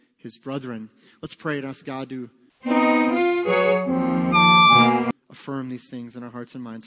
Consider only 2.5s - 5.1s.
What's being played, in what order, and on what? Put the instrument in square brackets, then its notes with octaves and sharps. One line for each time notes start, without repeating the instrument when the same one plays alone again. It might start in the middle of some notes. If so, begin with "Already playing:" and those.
[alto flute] B3 [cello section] C4 D#4
[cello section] F4
[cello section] F#3 G#4 C#5 [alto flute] B4
[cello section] D#2 F3 [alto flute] C4
[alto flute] A5 [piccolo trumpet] D6
[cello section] B2 A#3 [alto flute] G#5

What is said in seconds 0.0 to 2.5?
his brethren. Let's pray and ask God to